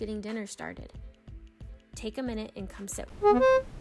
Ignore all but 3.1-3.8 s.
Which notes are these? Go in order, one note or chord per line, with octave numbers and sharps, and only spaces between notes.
G#4
B3
C5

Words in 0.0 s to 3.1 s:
getting dinner started take a minute and come sit